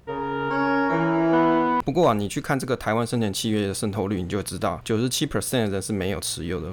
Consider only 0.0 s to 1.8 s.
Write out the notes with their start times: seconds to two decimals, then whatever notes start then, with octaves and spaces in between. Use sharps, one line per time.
0.08 C#3 A#4
0.49 C#4
0.90 E3
1.31 B3